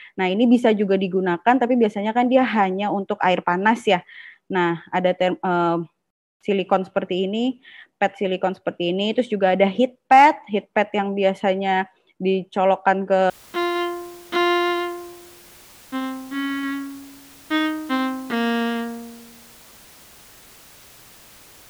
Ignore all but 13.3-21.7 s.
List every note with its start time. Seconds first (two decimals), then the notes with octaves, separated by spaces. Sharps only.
13.55 F4
14.33 F4
15.93 C4
16.32 C#4
17.51 D#4
17.90 C4
18.30 A#3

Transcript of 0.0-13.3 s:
Nah, ini bisa juga digunakan, tapi biasanya kan dia hanya untuk air panas ya. Nah, ada term, uh, silikon seperti ini, pet silikon seperti ini, terus juga ada heat pad, heat pad yang biasanya dicolokkan ke